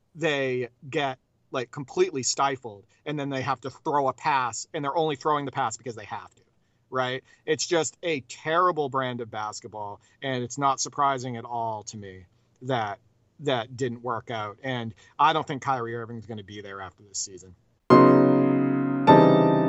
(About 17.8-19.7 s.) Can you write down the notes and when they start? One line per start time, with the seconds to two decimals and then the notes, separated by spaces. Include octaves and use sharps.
17.90 C#3 F#3 B3 D#4 C6
19.07 C#3 E3 G3 C4 D#4 A5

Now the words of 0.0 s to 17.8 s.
they get like completely stifled and then they have to throw a pass and they're only throwing the pass because they have to right it's just a terrible brand of basketball and it's not surprising at all to me that that didn't work out and i don't think kyrie irving's going to be there after this season